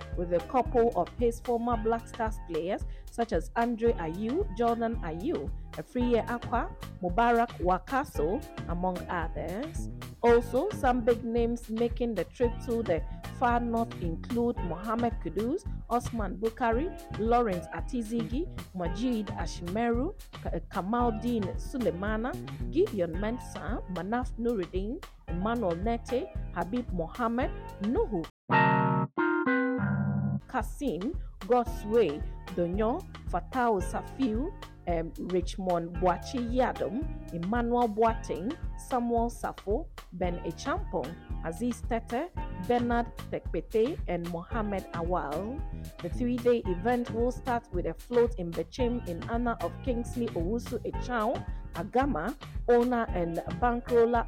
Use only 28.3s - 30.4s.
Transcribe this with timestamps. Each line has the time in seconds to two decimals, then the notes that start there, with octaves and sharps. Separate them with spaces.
28.49 D2 C3 F#3 A#4 D#5 A5
29.18 D#4 F4
29.46 C4 B4
29.78 C#2 G2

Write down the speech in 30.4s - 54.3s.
Kasim, Godsway, Donyoh, Fatau Safiu, um, Richmond Boakye Yiadom, Emmanuel Boateng, Samuel Safo, Ben Acheampong, Aziz Tetteh, Bernard Tekpetey, and Mohammed Awal. The three day event will start with a float in Bechem in honor of Kingsley Owusu Achiaw, Agama, owner and bankroller